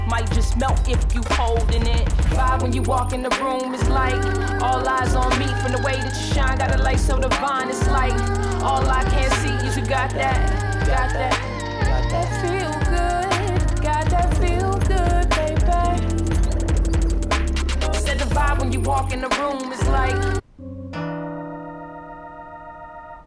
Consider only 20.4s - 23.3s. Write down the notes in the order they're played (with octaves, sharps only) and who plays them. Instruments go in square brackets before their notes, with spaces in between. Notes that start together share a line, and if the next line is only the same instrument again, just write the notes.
[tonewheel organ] F#2 C4 C#4
[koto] E3 D4 [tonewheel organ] D#5 F5 A#5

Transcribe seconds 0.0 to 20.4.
Might just melt if you holding it. Vibe when you walk in the room, it's like all eyes on me from the way that you shine. Got a light so divine, it's like all I can see is you got that, got that, got that feel good, got that feel good, you walk in the room, it's like